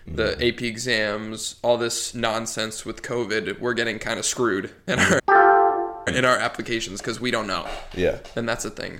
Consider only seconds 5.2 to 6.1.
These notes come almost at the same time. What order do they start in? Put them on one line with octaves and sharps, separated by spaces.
G4 A4 F4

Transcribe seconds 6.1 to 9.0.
in our applications because we don't know Yeah. and that's the thing.